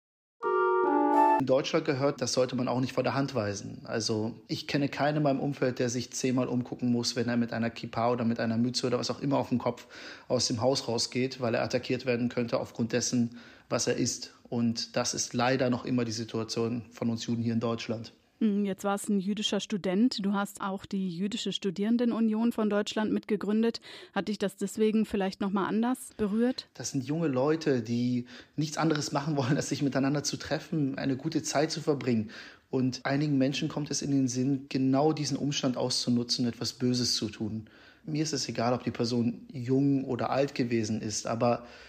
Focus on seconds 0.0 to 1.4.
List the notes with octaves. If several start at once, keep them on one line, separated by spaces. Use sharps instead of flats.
F#4 G#4 A#4 D6
D4 F4 G#5
E5 F#5 A5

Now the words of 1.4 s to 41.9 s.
in Deutschland gehört, das sollte man auch nicht vor der Hand weisen. Also ich kenne keinen in meinem Umfeld, der sich zehnmal umgucken muss, wenn er mit einer Kippa oder mit einer Mütze oder was auch immer auf dem Kopf aus dem Haus rausgeht, weil er attackiert werden könnte aufgrund dessen, was er ist. Und das ist leider noch immer die Situation von uns Juden hier in Deutschland. Hm, jetzt war es ein jüdischer Student. Du hast auch die Jüdische Studierendenunion von Deutschland mitgegründet. Hat dich das deswegen vielleicht nochmal anders berührt? Das sind junge Leute, die nichts anderes machen wollen, als sich miteinander zu treffen, eine gute Zeit zu verbringen. Und einigen Menschen kommt es in den Sinn, genau diesen Umstand auszunutzen, etwas Böses zu tun. Mir ist es egal, ob die Person jung oder alt gewesen ist, aber